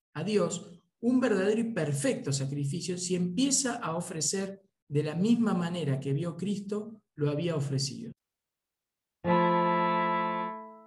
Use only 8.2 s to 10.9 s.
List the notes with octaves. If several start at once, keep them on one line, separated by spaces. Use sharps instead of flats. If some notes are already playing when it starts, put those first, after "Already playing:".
F3 A3 E4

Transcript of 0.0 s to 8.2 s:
a Dios un verdadero y perfecto sacrificio si empieza a ofrecer de la misma manera que vio Cristo lo había ofrecido.